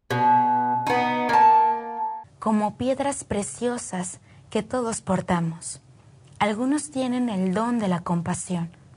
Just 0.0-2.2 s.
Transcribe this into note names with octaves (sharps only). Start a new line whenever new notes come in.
B2
B3 D#4
A#3 A5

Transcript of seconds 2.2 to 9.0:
como piedras preciosas que todos portamos. Algunos tienen el don de la compasión,